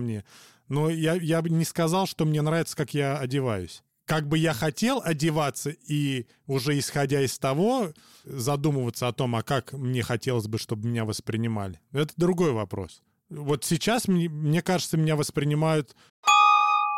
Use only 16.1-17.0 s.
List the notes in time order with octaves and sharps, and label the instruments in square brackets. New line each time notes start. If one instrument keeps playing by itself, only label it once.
[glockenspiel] G#5 D6 D#7 [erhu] D#6